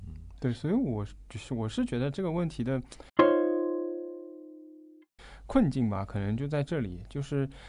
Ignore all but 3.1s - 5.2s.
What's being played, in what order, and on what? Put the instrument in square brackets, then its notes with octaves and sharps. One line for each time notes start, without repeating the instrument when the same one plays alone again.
[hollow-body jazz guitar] D#4 F4 C5 C#5 C6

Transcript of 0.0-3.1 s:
对，所以我就是我是觉得这个问题的